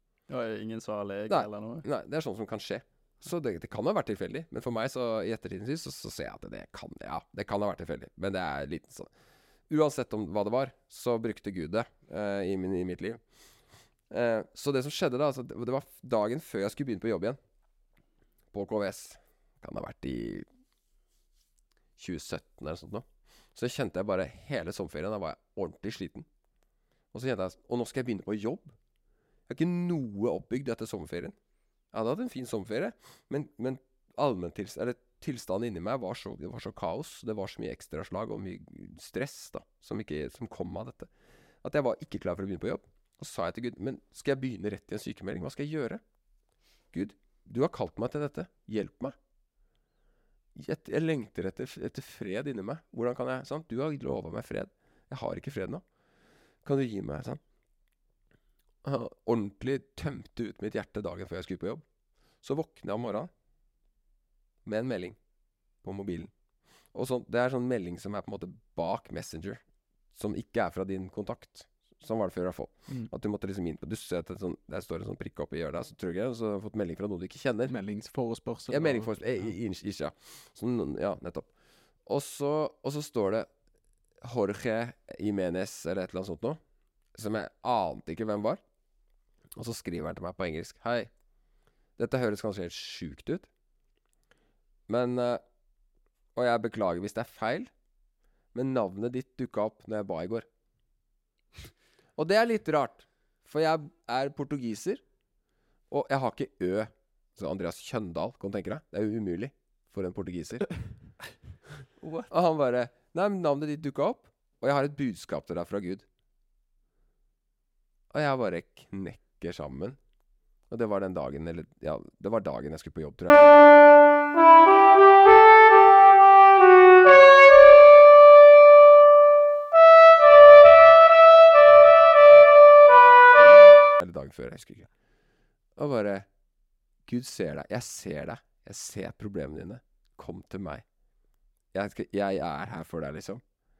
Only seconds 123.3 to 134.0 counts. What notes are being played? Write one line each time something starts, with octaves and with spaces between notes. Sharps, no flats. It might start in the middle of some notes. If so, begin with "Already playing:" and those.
Already playing: D4
E4
G4
G4
A4
G4
G4
F#4
C#5
D5
E5
D5
E5
E5
D5
E5
D5
D5
B4
D5